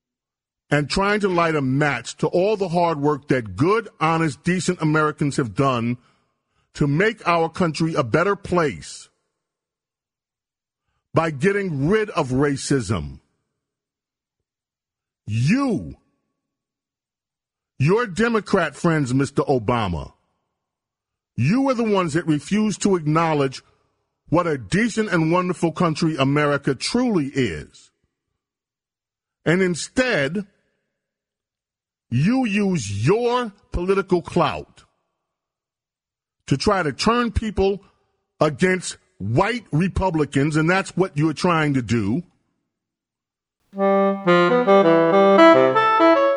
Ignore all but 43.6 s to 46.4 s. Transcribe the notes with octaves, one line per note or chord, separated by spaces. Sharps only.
G3
F3
B3
G3
E3
G3
E4
C3
A4
E4
C#5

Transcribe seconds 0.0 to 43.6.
and trying to light a match to all the hard work that good, honest, decent Americans have done to make our country a better place by getting rid of racism. You, your Democrat friends, Mr. Obama, you are the ones that refuse to acknowledge what a decent and wonderful country America truly is. And instead, you use your political clout to try to turn people against white Republicans, and that's what you're trying to do